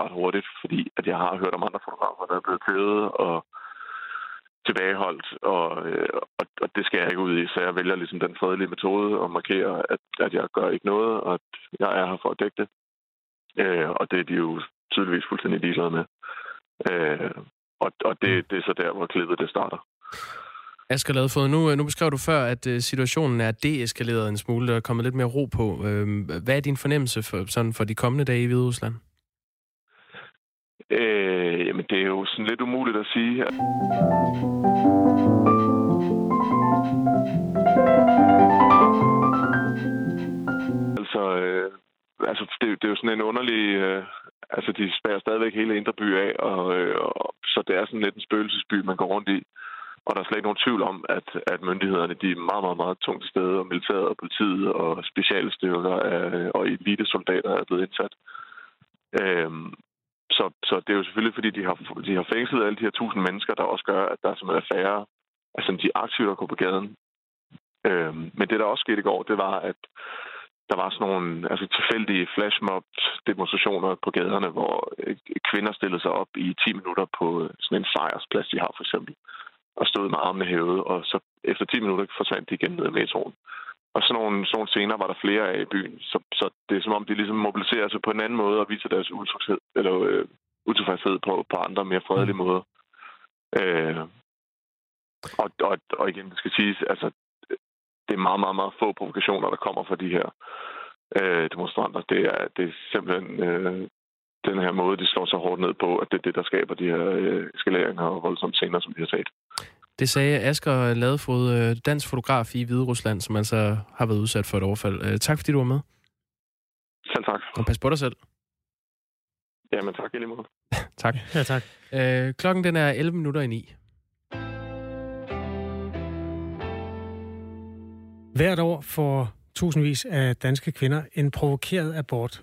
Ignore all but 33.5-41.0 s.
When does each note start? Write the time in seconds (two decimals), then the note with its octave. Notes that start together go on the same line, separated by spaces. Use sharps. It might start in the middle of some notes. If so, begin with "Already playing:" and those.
Already playing: C4
33.59 B2 G5
33.80 G3 G5
33.90 F5
33.96 D5
34.01 F2 E5
34.11 A5
34.22 B2
34.42 B3
34.64 G3 G5
34.84 G2
35.05 B3
35.26 A2
35.46 A3 D6
35.67 C4
35.89 F3
36.10 A3
36.31 B3 C6
36.40 B5
36.51 B2 C6
36.62 A5
36.71 C4 F5
36.92 C3
37.06 F5
37.13 G3 E5
37.34 F2
37.55 G3 E5
37.66 F5
37.76 B3 C5
37.86 E5
37.97 B3 E5
38.07 F5
38.17 G2 G5
38.28 F5
38.39 G3 G5
38.50 A5
38.60 C4 B5
38.70 D6
38.81 A3 C6
39.01 C3 C6
39.22 C4 D6
39.33 E6
39.43 B2 F6
39.53 G6
39.64 A3
39.84 C4
40.06 F3
40.27 C4
40.47 C4 F6
40.68 B2